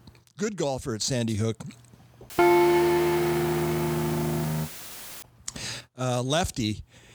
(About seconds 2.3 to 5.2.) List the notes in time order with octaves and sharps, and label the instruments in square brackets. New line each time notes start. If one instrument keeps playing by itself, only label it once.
[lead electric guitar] D#2 A4 [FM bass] F4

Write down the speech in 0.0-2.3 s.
good golfer at Sandy Hook,